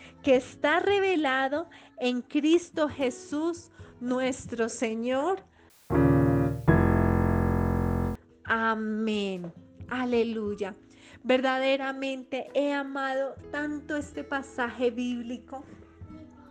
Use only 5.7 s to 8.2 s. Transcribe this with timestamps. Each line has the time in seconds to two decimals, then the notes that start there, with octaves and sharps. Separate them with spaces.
5.90 D#2 A#2 C#3
6.68 F1 E4 G#6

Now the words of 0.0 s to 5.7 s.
que está revelado en Cristo Jesús nuestro Señor.